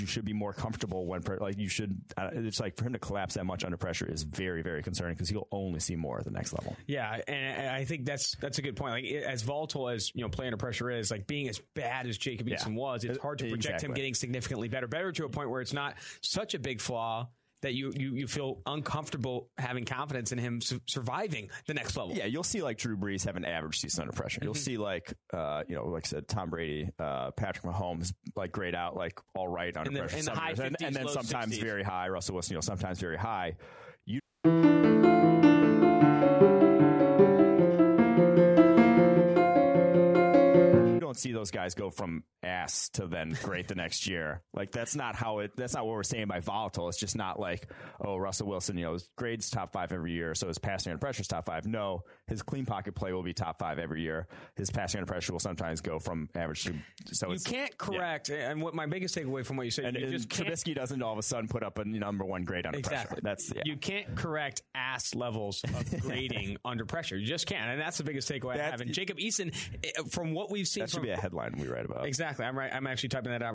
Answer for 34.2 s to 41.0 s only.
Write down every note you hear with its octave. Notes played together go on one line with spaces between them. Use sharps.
E3
D4
A3
F4
E3
D4
A3
F4
D3
C#4
G3
E4
D3
C#4
G3
E4
F3
E4
A#3
F3
F3
E4
A#3
F3
F3
F4
C#4
F3
F3
F4
C#4
F3
A#2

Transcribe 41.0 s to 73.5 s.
don't see those guys go from ass to then great the next year. Like that's not how it. That's not what we're saying by volatile. It's just not like oh Russell Wilson, you know, his grades top five every year, so his passing under pressure is top five. No, his clean pocket play will be top five every year. His passing under pressure will sometimes go from average to. So you can't correct. Yeah. And what my biggest takeaway from what you said, and, you and just Trubisky doesn't all of a sudden put up a number one grade under exactly. pressure. That's yeah. you can't correct ass levels of grading under pressure. You just can't, and that's the biggest takeaway that, I have. And Jacob Eason, eh, from what we've seen, that should from, be a headline we write about. Exactly. I'm right. I'm actually typing that out